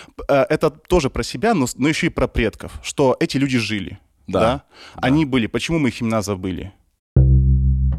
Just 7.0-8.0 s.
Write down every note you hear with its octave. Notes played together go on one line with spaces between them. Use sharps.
C2